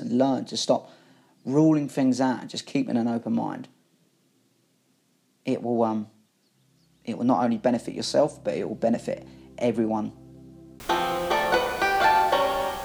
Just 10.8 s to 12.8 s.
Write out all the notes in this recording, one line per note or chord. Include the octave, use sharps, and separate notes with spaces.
E3 F3 C4
F3 A3 A4 D5 A#5
B4 F#5
G4
F#4 F5 G5 A5
G3 C#4 C#5 A#5